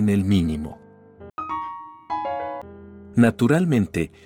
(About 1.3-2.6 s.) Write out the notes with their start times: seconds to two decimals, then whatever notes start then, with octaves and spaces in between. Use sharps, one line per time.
1.38 D#6
1.49 A#5 C#6
2.10 G#5 B5
2.25 C#5 F5
2.40 B4